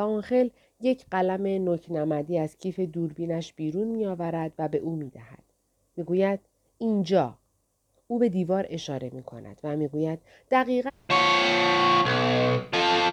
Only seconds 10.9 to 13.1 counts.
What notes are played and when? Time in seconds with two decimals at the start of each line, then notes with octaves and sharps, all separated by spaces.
11.10 F3 C#5
12.05 B1
12.73 F3 A4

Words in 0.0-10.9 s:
آنخل یک قلم نکنمدی از کیف دوربینش بیرون می آورد و به او می دهد. می گوید اینجا او به دیوار اشاره می کند و می گوید دقیقا